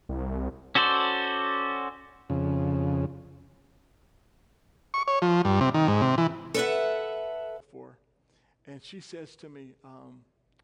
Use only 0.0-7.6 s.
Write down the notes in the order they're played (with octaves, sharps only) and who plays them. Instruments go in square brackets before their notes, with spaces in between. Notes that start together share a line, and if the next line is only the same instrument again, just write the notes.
[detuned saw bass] C2
[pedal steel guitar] C#4 F#4 A4 C5 D5
[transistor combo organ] F2 C#3
C#6
C#5
F3
G2
C3
D#3
G#2
C3
E3
[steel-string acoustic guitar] A4 B4 C#5 E5 F#5